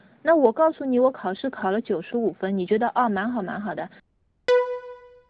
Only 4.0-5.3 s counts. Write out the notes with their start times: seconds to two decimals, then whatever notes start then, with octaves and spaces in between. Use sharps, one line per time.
4.48 B4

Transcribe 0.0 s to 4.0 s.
那我告诉你，我考试考了九十五分，你觉得哦蛮好蛮好的。